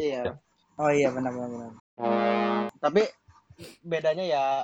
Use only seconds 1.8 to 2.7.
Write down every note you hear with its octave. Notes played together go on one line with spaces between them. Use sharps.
A#2 G#3